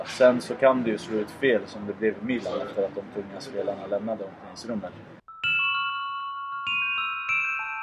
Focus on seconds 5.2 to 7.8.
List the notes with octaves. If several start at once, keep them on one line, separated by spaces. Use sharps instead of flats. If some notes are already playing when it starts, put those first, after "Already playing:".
E6
F6 E7 F#7
C#6
F6
F6
C#6
F6
C#6
F6
C6 D#7 F7
G6
E6
E6
E6 D7 E7
G6
A5